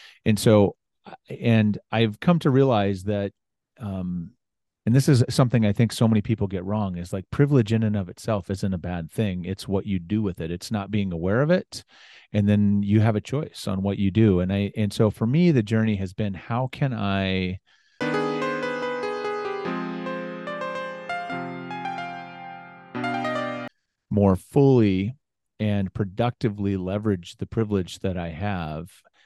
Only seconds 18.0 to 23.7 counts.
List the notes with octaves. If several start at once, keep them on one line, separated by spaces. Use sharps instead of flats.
D#3 B3 D4 B4
G#4
C5
B4
B4
G#4
G#4
G4
F3 G#3 C4 G#4
C5
D5
C5
C5
F5
C3 F3 C4 F5
G#5
G5
F5
B2 B3 D4
F5
G5
D#5
D5